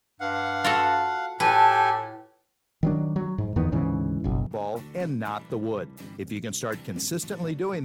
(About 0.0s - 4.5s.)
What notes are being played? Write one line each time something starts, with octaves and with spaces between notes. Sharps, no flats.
G2 F5 F#5
F4 F#4 A4
A2 G4 A4 B4 G#5 A5
D#3 F#3 D4
F#3
G#2
E2 D#3 B3
D2 G#2 C#3 E3
F#1 B1